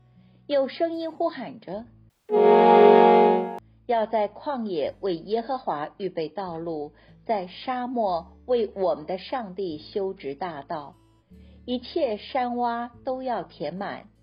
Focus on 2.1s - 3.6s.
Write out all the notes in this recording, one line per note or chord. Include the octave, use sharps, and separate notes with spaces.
F#3 G#3 A#3 G#4